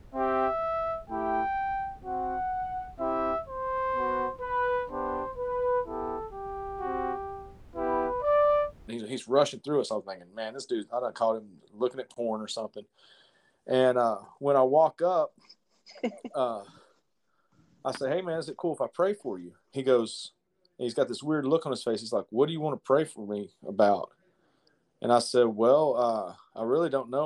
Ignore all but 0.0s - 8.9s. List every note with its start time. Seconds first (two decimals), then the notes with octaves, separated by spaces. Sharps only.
0.13 C4 G4 E5
1.09 A3 E4 G4 G5
2.03 C4 F#4 F#5
2.98 C4 E4 G4 E5
3.47 C5
3.94 B3 F#4
4.41 B4
4.89 B3 D4 G4 C5
5.37 B4
5.84 B3 E4 G4 A4
6.32 G4
6.79 C4 F#4
7.74 B3 E4 G4 B4
8.22 D5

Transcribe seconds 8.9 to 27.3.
and he's, he's rushing through us. I was thinking, "Man, this dude, I done caught him looking at porn or something." And uh, when I walk up, uh, I say, "Hey man, is it cool if I pray for you?" He goes, he's got this weird look on his face. He's like, "What do you want to pray for me about?" And I said, "Well, uh, I really don't know.